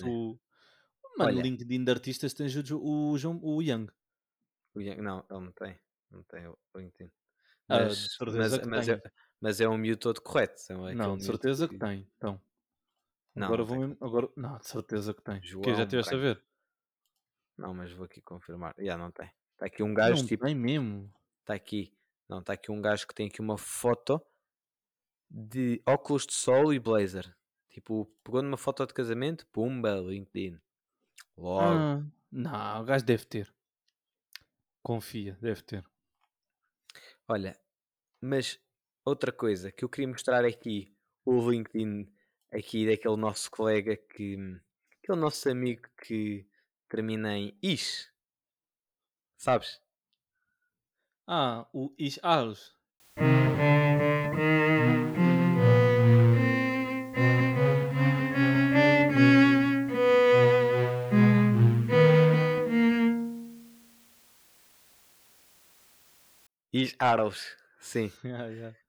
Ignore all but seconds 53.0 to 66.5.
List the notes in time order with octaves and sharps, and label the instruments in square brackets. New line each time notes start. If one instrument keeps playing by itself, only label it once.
[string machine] C3 [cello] D#3
[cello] D3
D3
D#3
[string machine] B2
[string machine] C3 [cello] F3
[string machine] A#2 [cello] B3
[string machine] A#2
[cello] C4
[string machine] B2 [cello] C4
[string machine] C#3 [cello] B3
[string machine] C#3 [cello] C4
[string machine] C3 [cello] C#4
[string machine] C#3 [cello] D4
[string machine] B2 [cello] C#4
[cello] B3
[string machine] B2
B2
[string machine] B2 [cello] G#3
[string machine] A#2
[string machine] D#3 [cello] B3
[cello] B3
A#3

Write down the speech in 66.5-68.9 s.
Ish Arrows. Sim. Ah, yeah.